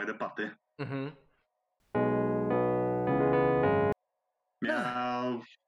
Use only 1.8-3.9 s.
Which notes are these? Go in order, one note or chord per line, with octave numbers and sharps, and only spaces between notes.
B1 B2 G#3
B1 B2 B3
C#2 C#3 E3 B3
G#3
B3
G#1 F#2 C#3 G#3